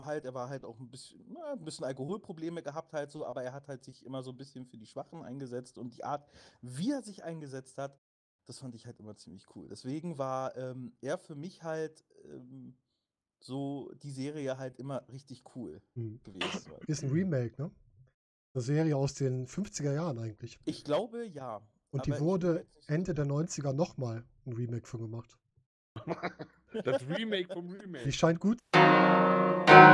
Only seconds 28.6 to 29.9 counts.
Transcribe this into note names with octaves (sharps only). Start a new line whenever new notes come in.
F2 D#3 F#3
G#2 D#3 F#3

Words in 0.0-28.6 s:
halt. Er war halt auch ein bisschen, na, ein bisschen Alkoholprobleme gehabt halt so, aber er hat halt sich immer so ein bisschen für die Schwachen eingesetzt und die Art, wie er sich eingesetzt hat, das fand ich halt immer ziemlich cool. Deswegen war ähm, er für mich halt ähm, so die Serie halt immer richtig cool Mhm. gewesen. Ist ein Remake, ne? Eine Serie aus den 50er Jahren eigentlich. Ich glaube, ja. Und die wurde Ende der 90er nochmal ein Remake von gemacht. Das Remake vom Die Remake. scheint gut